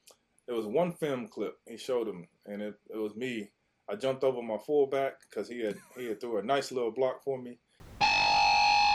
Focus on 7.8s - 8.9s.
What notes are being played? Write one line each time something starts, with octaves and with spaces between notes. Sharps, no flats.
G#5 A5